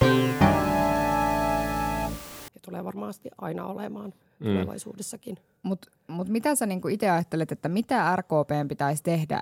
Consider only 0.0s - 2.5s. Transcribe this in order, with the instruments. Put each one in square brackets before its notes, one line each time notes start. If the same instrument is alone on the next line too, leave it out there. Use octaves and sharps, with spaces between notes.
[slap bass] B2 [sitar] D3 [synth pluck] C4 G4 C5
[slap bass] A1 D4 [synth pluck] F#2 D#3 G3 [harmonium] E5 G#5 A5